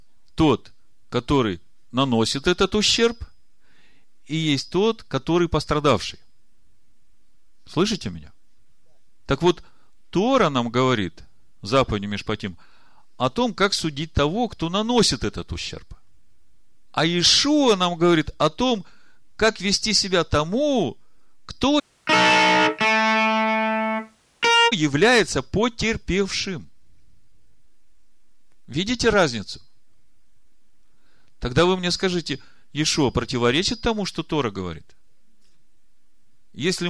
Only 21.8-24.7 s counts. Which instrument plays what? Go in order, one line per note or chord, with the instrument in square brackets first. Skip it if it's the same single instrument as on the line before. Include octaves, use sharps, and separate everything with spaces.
[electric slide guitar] D#4 A4
A3
A#4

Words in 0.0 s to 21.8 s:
тот, который наносит этот ущерб, и есть тот, который пострадавший. Слышите меня? Так вот, Тора нам говорит, заповедь Мишпатим, о том, как судить того, кто наносит этот ущерб. А Иешуа нам говорит о том, как вести себя тому, кто